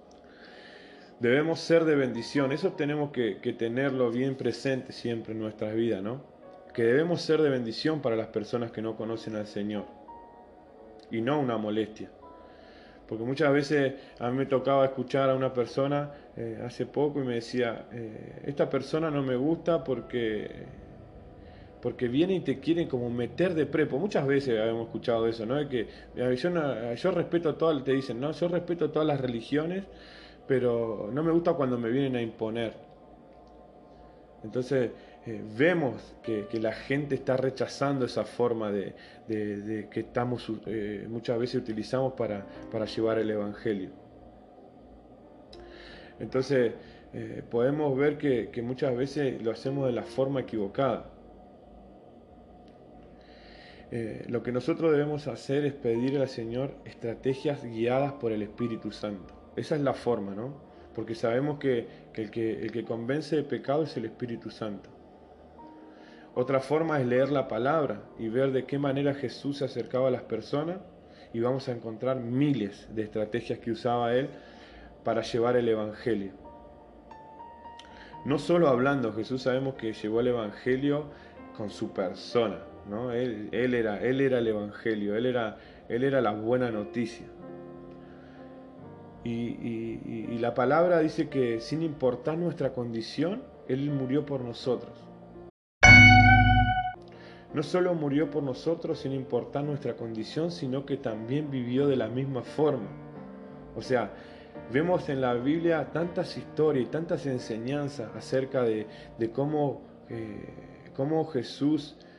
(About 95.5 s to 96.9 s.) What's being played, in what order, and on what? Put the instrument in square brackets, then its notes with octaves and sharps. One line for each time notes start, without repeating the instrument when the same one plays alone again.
[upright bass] G#1 B2 [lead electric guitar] F#5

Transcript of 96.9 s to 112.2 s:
No solo murió por nosotros sin importar nuestra condición, sino que también vivió de la misma forma. O sea, vemos en la Biblia tantas historias y tantas enseñanzas acerca de, cómo, eh, cómo, Jesús